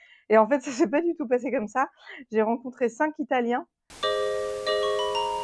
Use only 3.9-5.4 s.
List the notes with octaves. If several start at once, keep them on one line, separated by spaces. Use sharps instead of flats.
G#4 C5 D#5 D6
G#4 C5 D#5 D6
C#6
B5
A#5